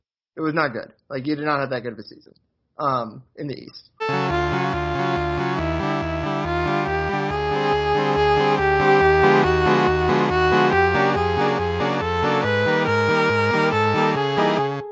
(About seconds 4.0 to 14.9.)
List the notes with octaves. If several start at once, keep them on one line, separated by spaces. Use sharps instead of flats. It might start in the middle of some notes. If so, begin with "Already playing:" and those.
Already playing: A4
C#3 F#3
D2 F4
C#3 F#3
D2 F4
C#3 F#3
D2
C#3 F#3
D#2 E4
D3 G3
D#2
D3 G3
D#2 F4
D3 G3
D#2 G4
D3 G3
D2 G#4
D3 G3 C4
D2
D3 G3 C4
D2 G#4
D3 G3 C4
D2 G4
D3 G3 C4
D#2
D3 F3 G#3 B3
D#2 F#4
D3 F3 G#3 B3
D#2
D3 F3 G#3 B3
D#2 F#4
D3 F3 G#3 B3
F2 G4
C#3 F#3 A#3 D4
F2 G#4
C#3 F#3 A#3 D4
F2 G#4
C#3 F#3 A#3 D4
F2 A4
C#3 F#3 A#3 D4
G#2 B4
D#3 G3 A#3
G#2 A#4
D#3 G3 A#3
G#2
D#3 G3 A#3
G#2 A4
D#3 G3 A#3
C#3 G#4
E3 G3 A#3 D#4
C#3